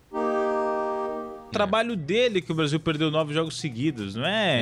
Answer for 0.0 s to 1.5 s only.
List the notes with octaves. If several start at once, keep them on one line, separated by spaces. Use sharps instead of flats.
A#3 D#4 G4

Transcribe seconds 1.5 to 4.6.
trabalho dele que o Brasil perdeu nove jogos seguidos, não é?